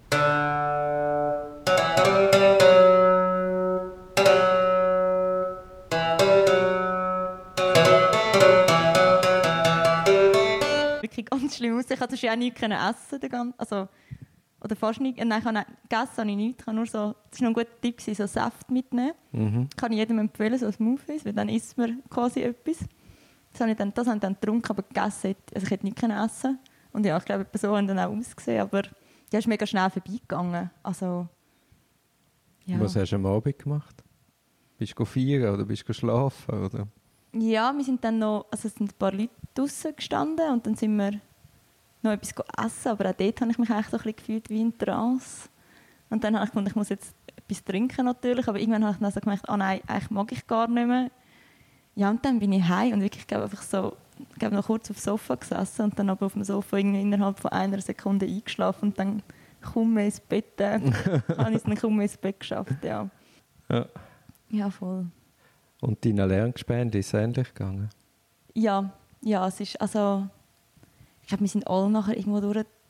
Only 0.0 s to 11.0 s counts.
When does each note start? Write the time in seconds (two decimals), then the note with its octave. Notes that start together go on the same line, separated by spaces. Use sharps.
0.12 D3
1.67 F#3
1.77 E3
1.97 F#3
2.05 G3
2.33 G3
2.60 F#3
4.17 G3
4.26 F#3
5.92 E3
6.19 G3
6.47 F#3
7.57 F#3
7.75 E3
7.85 F#3
8.13 A3
8.34 G3
8.40 F#3
8.68 E3
8.95 F#3
9.23 F#3
9.44 E3
9.65 E3
9.85 E3
10.06 G3
10.34 A3
10.61 D4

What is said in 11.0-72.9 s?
wirklich ganz schlimm ausgesehen. Ich konnte auch nichts können essen, den ganzen, also, oder fast nicht. Nein, ich habe nicht, gegessen habe ich nichts. Ich habe nur so, das war noch ein guter Tipp, so Saft mitnehmen Mhm. kann ich jedem empfehlen, so ein Smoothies, weil dann isst man quasi etwas. Das habe ich dann, das habe ich dann getrunken, aber gegessen, also ich hätte nicht können essen Und ja, ich glaube, so haben dann auch ausgesehen, aber die ist mega schnell vorbeigegangen. Also, ja. Was hast du am Abend gemacht? Bist du feiern oder bist du schlafen? Oder? Ja, wir sind dann noch, also es sind ein paar Leute draußen gestanden und dann sind wir noch etwas essen, aber auch dort habe ich mich eigentlich so ein bisschen gefühlt wie in Trance. Und dann habe ich gefunden, ich muss jetzt etwas trinken natürlich, aber irgendwann habe ich dann so gemerkt, ah nein, eigentlich mag ich gar nicht mehr. Ja, und dann bin ich heim und wirklich, glaube einfach so, glaube noch kurz aufs Sofa gesessen und dann aber auf dem Sofa irgendwie innerhalb von einer Sekunde eingeschlafen und dann kaum mehr ins Bett, äh, habe ich es dann kaum mehr ins Bett geschafft, ja. Ja. Ja, voll. Und deine Lerngespende ist es ähnlich gegangen? Ja, ja, es ist, also, ich glaube, wir sind alle nachher irgendwo durch,